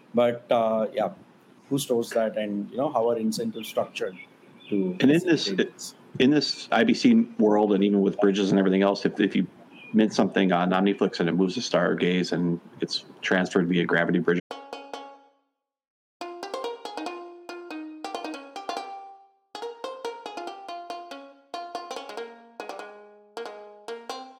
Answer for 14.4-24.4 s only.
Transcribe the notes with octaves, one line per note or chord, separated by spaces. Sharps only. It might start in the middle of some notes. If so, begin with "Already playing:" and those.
C#4
C#4
C#4
F4
G4
C5
A#4
G#4
D#4
F4
F4
D#4
G4
F4
D#4
C#4
G4
F4
G4
G#4
A#4
C5
A#4
G#4
F4
G4
F4
F4
C#4
F4
F4
C4
C#4
G#3
A#3
G#3
G3
G#3
A#3
G#3
A#3
C4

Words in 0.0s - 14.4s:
but uh, yeah, who stores that, and you know how are incentives structured to And in this in this IBC world, and even with bridges and everything else, if, if you mint something on Omniflix and it moves to Stargaze and it's transferred via Gravity Bridge